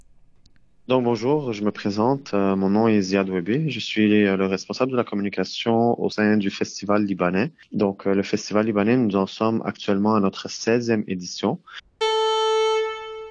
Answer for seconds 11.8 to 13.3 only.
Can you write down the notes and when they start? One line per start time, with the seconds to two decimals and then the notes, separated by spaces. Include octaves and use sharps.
12.01 A4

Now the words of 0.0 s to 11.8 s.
Donc bonjour, je me présente. Euh, mon nom est Ziad Webé. Je suis euh, le responsable de la communication au sein du Festival libanais. Donc le Festival libanais, nous en sommes actuellement à notre 16e édition.